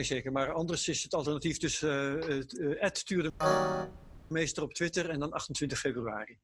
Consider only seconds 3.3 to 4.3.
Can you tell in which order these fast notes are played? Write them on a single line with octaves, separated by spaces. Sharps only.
D#3 F#3 C#4 A#3 G3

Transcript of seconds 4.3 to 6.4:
meester op Twitter en dan 28 februari.